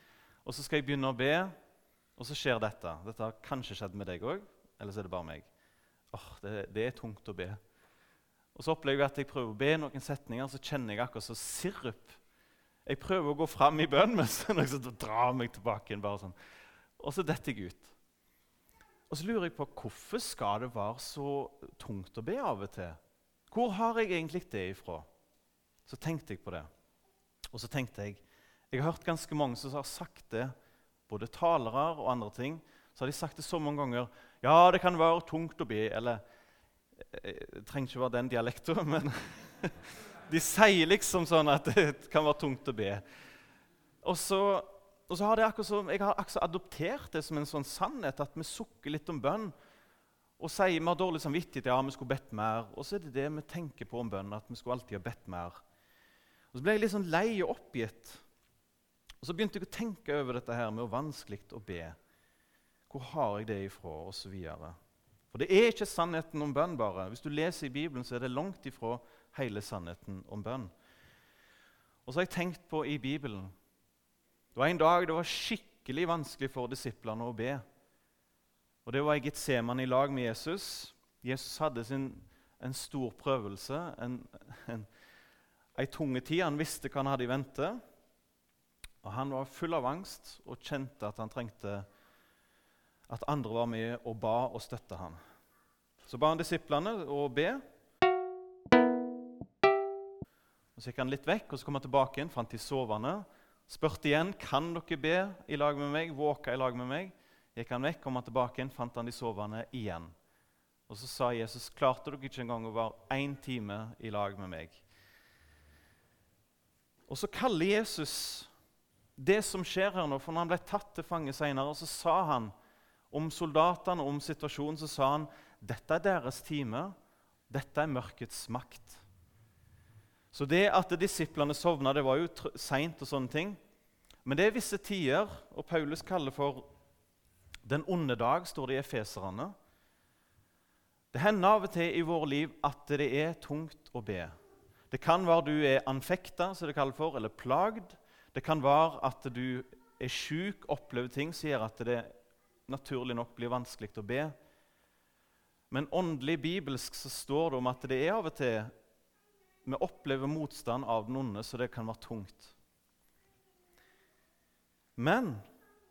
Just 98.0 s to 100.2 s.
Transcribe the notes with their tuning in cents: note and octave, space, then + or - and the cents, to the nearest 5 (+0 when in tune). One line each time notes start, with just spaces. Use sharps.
F#4 +0 F5 +0
B3 +0 E4 +0 A#4 +0
G4 +0 E5 +0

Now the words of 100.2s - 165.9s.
og Så gikk han litt vekk, og så kom han tilbake igjen, fant de sovende. Spurte igjen kan dere be i lag med meg, våke i lag med meg. Gikk han vekk, kom han tilbake igjen, fant han de sovende igjen. Og Så sa Jesus, 'Klarte dere ikke engang å være én time i lag med meg?' Og Så kaller Jesus det som skjer her nå, for når han ble tatt til fange senere, så sa han om soldatene om situasjonen, så sa han, 'Dette er deres time. Dette er mørkets makt.' Så det at disiplene sovna, det var jo seint og sånne ting. Men det er visse tider, og Paulus kaller for 'den onde dag', står det i Efeserane. Det hender av og til i våre liv at det er tungt å be. Det kan være du er anfekta, som det kalles for, eller plagd. Det kan være at du er sjuk, opplever ting som gjør at det naturlig nok blir vanskelig å be. Men åndelig bibelsk så står det om at det er av og til vi opplever motstand av den onde, så det kan være tungt. Men